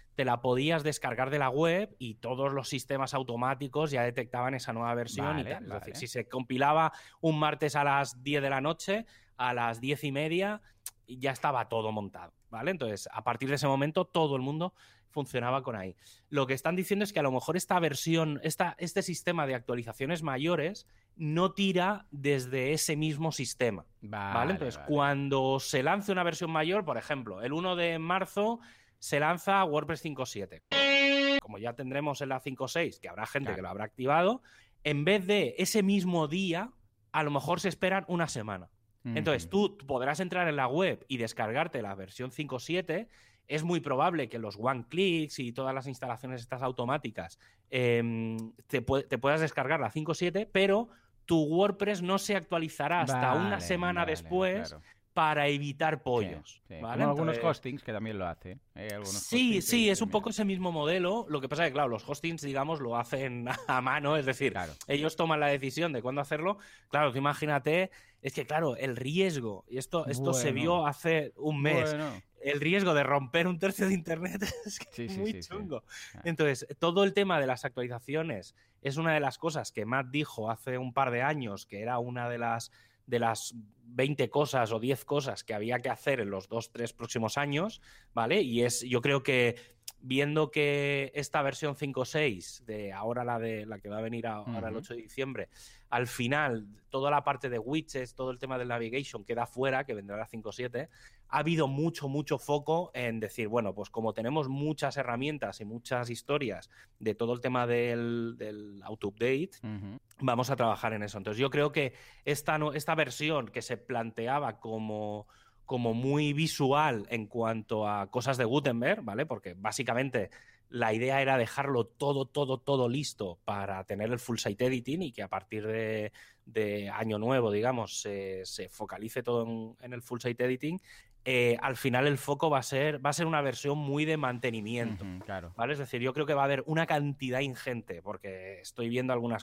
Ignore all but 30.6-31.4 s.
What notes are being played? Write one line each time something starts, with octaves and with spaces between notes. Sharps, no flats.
C#4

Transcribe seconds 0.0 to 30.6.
te la podías descargar de la web y todos los sistemas automáticos ya detectaban esa nueva versión Vale, y tal. Es vale. decir, si se compilaba un martes a las 10 de la noche, a las 10 y media ya estaba todo montado. ¿Vale? Entonces, a partir de ese momento, todo el mundo funcionaba con ahí. Lo que están diciendo es que a lo mejor esta versión, esta, este sistema de actualizaciones mayores no tira desde ese mismo sistema. Vale, ¿Vale? Entonces, vale. cuando se lance una versión mayor, por ejemplo, el 1 de marzo se lanza WordPress 5.7.